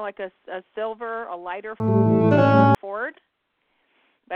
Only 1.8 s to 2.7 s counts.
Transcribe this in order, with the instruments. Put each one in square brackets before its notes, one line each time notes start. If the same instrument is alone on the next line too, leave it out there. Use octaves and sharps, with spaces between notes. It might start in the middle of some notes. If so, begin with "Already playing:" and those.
Already playing: [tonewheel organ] A2 [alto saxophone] A3
[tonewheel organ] G3
E3
A2
[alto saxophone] D4
[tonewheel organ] A2 [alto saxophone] C#4
[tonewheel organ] G3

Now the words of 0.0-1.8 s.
like a, a silver, a lighter